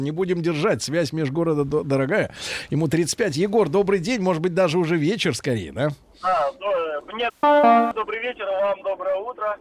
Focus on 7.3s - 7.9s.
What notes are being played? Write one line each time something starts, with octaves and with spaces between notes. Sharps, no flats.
D4
A#3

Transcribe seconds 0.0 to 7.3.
Не будем держать, связь межгорода до- дорогая. Ему 35. Егор, добрый день, может быть, даже уже вечер скорее, да? Да, до- мне